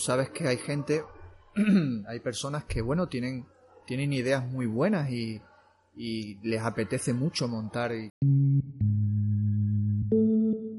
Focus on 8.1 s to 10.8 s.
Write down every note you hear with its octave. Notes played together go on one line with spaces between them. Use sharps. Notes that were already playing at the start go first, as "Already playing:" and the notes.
C#3
G#2
A3